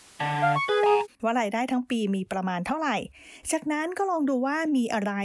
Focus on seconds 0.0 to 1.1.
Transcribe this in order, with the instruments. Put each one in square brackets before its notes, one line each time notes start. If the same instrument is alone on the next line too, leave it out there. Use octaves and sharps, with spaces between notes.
[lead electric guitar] D3
[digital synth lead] F5
C#6
[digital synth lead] G#4 [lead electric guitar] B4
[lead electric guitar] G#5 A#5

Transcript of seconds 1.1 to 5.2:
ว่ารายได้ทั้งปีมีประมาณเท่าไหร่จากนั้นก็ลองดูว่ามีอะไร